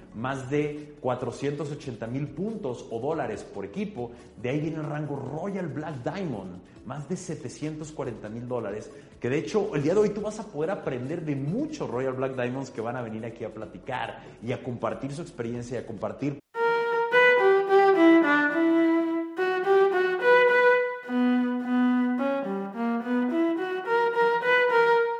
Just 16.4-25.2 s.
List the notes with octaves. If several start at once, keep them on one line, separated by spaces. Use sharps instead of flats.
A#4
B4
G4
G4
E4
D4
E4
F#4
G4
F#4
B4
B4
B3
B3
C#4
G3
A#3
B3
E4
F#4
A#4
A#4
B4
A#4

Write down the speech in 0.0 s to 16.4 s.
más de 480 mil puntos o dólares por equipo, de ahí viene el rango Royal Black Diamond, más de 740 mil dólares, que de hecho el día de hoy tú vas a poder aprender de muchos Royal Black Diamonds que van a venir aquí a platicar y a compartir su experiencia, y a compartir